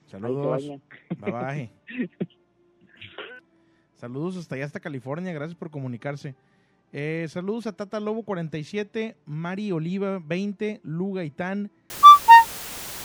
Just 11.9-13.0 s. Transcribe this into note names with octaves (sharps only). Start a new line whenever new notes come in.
D6
A#5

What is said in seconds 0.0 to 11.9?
Saludos. Bye bye. Saludos hasta allá, hasta California. Gracias por comunicarse. Eh, saludos a Tata Lobo 47, Mari Oliva 20, Lu Gaitán,